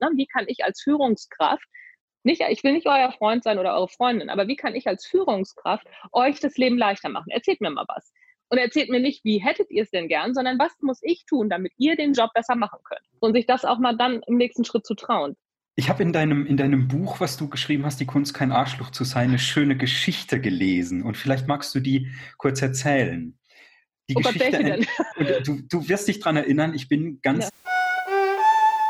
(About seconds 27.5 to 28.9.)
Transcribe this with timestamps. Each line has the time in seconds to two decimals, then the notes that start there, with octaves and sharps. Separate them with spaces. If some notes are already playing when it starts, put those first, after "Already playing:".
27.67 F#5
28.09 G4
28.40 A5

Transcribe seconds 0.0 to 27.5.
Ne? Wie kann ich als Führungskraft nicht, ich will nicht euer Freund sein oder eure Freundin, aber wie kann ich als Führungskraft euch das Leben leichter machen? Erzählt mir mal was. Und erzählt mir nicht, wie hättet ihr es denn gern, sondern was muss ich tun, damit ihr den Job besser machen könnt? Und sich das auch mal dann im nächsten Schritt zu trauen. Ich habe in deinem, in deinem Buch, was du geschrieben hast, Die Kunst, kein Arschloch zu sein, eine schöne Geschichte gelesen. Und vielleicht magst du die kurz erzählen. Die oh Geschichte, Gott, du, du wirst dich dran erinnern, ich bin ganz ja.